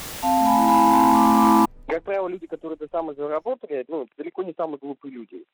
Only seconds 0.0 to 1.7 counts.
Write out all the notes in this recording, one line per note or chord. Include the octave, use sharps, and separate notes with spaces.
C4 F5 A5
A3
G#5 B5
E4
G#5 B5
E4
C4 A5 C6
A3
B5 D6
A3
B5 D6
E4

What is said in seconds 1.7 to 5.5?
Как правило, люди, которые это самое заработали, ну, далеко не самые глупые люди.